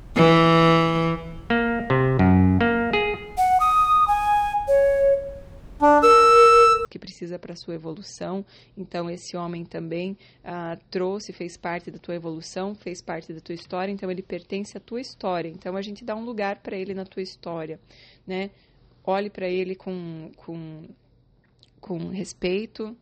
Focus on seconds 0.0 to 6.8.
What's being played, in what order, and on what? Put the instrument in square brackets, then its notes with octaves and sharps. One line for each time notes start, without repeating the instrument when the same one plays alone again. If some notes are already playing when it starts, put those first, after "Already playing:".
[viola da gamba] E3
[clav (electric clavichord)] A#3
C3
F#2
A#3
G#4
[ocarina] F#5
D#6
G#5
C#5
[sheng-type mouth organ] D4
[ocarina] A#4 [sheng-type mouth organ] E6